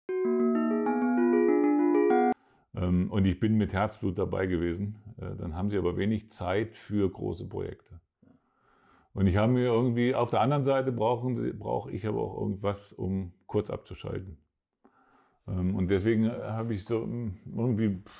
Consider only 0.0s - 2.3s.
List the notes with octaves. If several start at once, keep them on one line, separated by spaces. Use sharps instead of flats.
F#4
A#3
A#3
D#4
G#4
B3 G#5
B3
F4
G#4
D4
D4
F4
G#4
B3 F#5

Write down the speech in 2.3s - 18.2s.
ähm, und ich bin mit Herzblut dabei gewesen, äh, dann haben Sie aber wenig Zeit für große Projekte. Und ich habe mir irgendwie, auf der anderen Seite brauche ich aber auch irgendwas, um kurz abzuschalten. Ähm, und deswegen habe ich so hm, irgendwie,